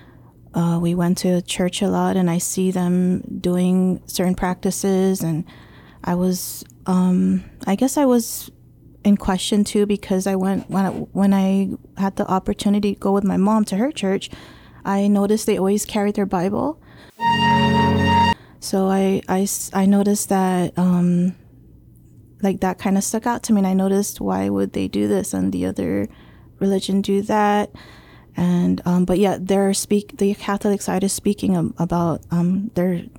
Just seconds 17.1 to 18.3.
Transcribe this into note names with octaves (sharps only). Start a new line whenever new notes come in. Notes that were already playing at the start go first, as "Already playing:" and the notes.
F#2 C#3 F#3 A3 A#5
A#5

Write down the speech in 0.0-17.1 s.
uh, we went to church a lot, and I see them doing certain practices. And I was, um, I guess, I was in question too because I went when I, when I had the opportunity to go with my mom to her church. I noticed they always carried their Bible.